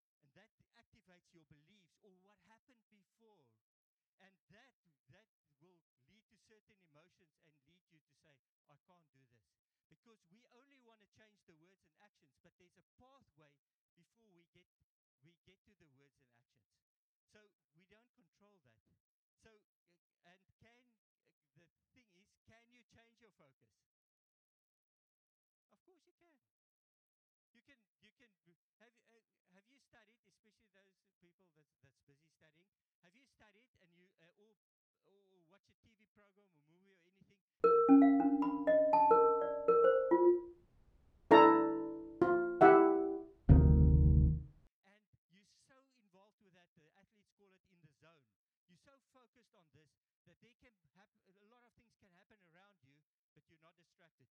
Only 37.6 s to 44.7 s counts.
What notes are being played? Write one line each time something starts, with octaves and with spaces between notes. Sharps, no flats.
A#4
C#4
F5
D4
B5
D#5
A5
A#4
D5
A#4
C5
F4
D4 E4 A4 A5 A#5
F4
E4 G4 E5 F#5
F1 D2 C3 D#3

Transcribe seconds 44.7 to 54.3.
and you're so involved with that, the athletes call it in the zone. You're so focused on this that they can happen. A lot of things can happen around you, but you're not distracted.